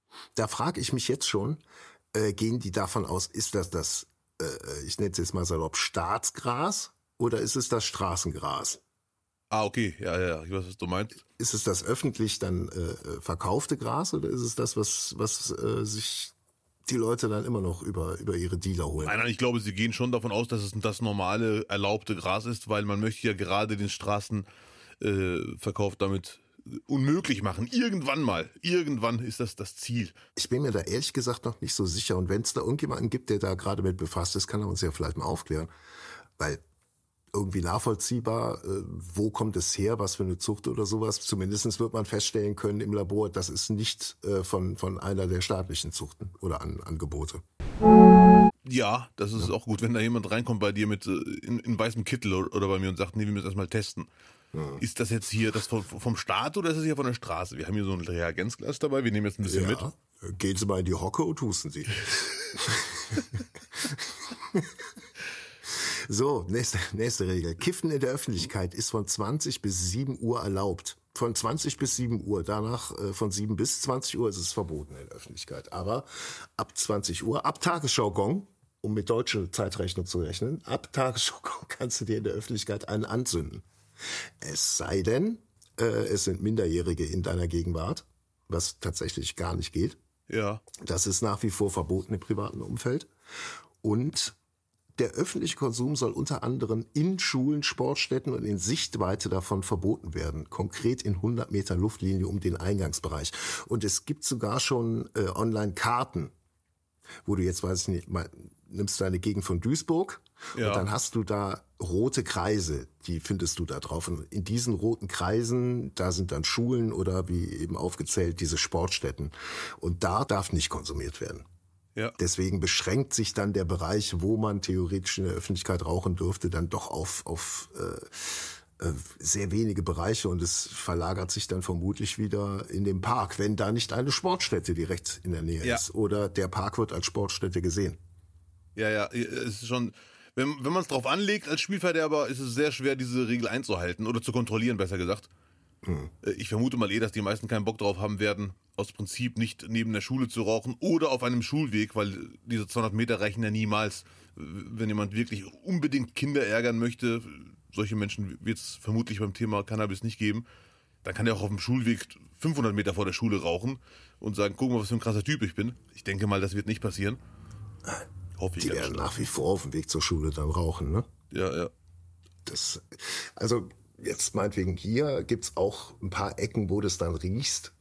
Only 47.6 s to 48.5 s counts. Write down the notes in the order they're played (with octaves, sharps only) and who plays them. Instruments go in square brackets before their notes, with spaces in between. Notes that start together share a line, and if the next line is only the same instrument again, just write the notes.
[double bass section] F#3 A3 [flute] G#5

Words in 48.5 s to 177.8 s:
Ja, das ist ja. auch gut, wenn da jemand reinkommt bei dir mit äh, in, in weißem Kittel oder bei mir und sagt, nee, wir müssen erstmal testen. Ja. Ist das jetzt hier das vom, vom Staat oder ist das hier von der Straße? Wir haben hier so ein Reagenzglas dabei, wir nehmen jetzt ein bisschen ja. mit. Gehen Sie mal in die Hocke und husten Sie. so, nächste, nächste Regel. Kiffen in der Öffentlichkeit ist von 20 bis 7 Uhr erlaubt. Von 20 bis 7 Uhr. Danach äh, von 7 bis 20 Uhr ist es verboten in der Öffentlichkeit. Aber ab 20 Uhr, ab Tagesschau-Gong, um mit deutscher Zeitrechnung zu rechnen, ab Tagesschau-Gong kannst du dir in der Öffentlichkeit einen anzünden. Es sei denn, äh, es sind Minderjährige in deiner Gegenwart, was tatsächlich gar nicht geht. Ja. Das ist nach wie vor verboten im privaten Umfeld. Und der öffentliche Konsum soll unter anderem in Schulen, Sportstätten und in Sichtweite davon verboten werden. Konkret in 100 Meter Luftlinie um den Eingangsbereich. Und es gibt sogar schon äh, Online-Karten, wo du jetzt, weiß ich nicht, mal, nimmst deine Gegend von Duisburg ja. und dann hast du da rote Kreise, die findest du da drauf. Und in diesen roten Kreisen, da sind dann Schulen oder wie eben aufgezählt, diese Sportstätten. Und da darf nicht konsumiert werden. Ja. Deswegen beschränkt sich dann der Bereich, wo man theoretisch in der Öffentlichkeit rauchen dürfte, dann doch auf, auf äh, sehr wenige Bereiche und es verlagert sich dann vermutlich wieder in den Park, wenn da nicht eine Sportstätte direkt in der Nähe ja. ist oder der Park wird als Sportstätte gesehen. Ja, ja, es ist schon, wenn, wenn man es drauf anlegt als Spielverderber, ist es sehr schwer, diese Regel einzuhalten oder zu kontrollieren, besser gesagt. Hm. Ich vermute mal eh, dass die meisten keinen Bock drauf haben werden, aus Prinzip nicht neben der Schule zu rauchen oder auf einem Schulweg, weil diese 200 Meter reichen ja niemals. Wenn jemand wirklich unbedingt Kinder ärgern möchte, solche Menschen wird es vermutlich beim Thema Cannabis nicht geben, dann kann er auch auf dem Schulweg 500 Meter vor der Schule rauchen und sagen, guck mal, was für ein krasser Typ ich bin. Ich denke mal, das wird nicht passieren. Hoffe ich Die werden nach wie vor auf dem Weg zur Schule dann rauchen, ne? Ja, ja. Das, also jetzt meinetwegen hier gibt's auch ein paar Ecken, wo das dann riechst.